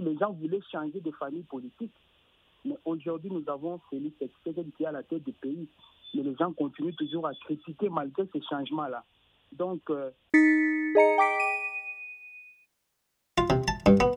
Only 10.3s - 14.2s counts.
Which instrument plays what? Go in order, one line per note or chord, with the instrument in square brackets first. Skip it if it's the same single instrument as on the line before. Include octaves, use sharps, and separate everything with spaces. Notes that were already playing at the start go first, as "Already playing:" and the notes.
[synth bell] D#4 A6 B6 C#7
G#4 D#5 A#5 C#7
G5 D6 B6 D7
D#7
[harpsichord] F4
C3
A5
G2
B3